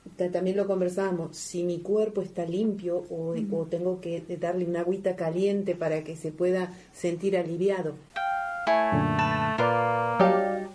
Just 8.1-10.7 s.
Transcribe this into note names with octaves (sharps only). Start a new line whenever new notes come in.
F5 G5
A3 E4 C#5 G#5
F#2 A#2 D3
B4 A5
A#2 A#3 F4 B4 D5 F5 D6
F#3 G3 D#4 G4 D5 F5 A5